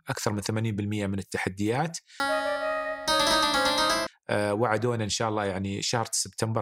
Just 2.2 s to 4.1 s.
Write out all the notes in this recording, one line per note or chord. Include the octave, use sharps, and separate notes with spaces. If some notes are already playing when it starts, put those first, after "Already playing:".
Already playing: C#4
D#5
D5
D#5
D#4 C#5 D5
D4
E4
D#4
D4
C#4 C5
D4
D#4
E4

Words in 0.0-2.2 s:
أكثر من 80% من التحديات.